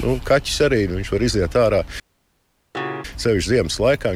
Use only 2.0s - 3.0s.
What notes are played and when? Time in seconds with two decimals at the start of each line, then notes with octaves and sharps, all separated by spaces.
2.75 A#2 C#3 E4 F#4 G4